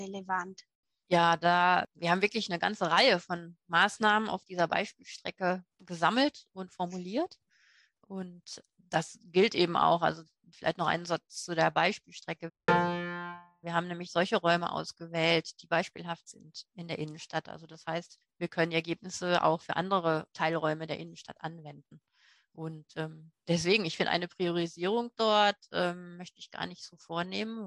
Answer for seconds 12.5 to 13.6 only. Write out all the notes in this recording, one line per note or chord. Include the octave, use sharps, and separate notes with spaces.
F3